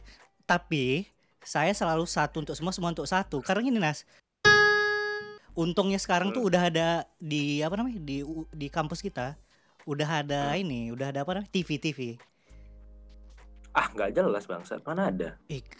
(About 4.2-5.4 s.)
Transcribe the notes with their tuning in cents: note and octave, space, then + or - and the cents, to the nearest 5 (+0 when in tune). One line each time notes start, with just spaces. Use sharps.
G#4 +5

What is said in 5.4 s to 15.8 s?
untungnya sekarang Hmm. tuh udah ada di apa namanya di di kampus kita udah ada Hmm. ini udah ada apa namanya TV TV Ah, nggak jelas bangsat. Mana ada? Eh,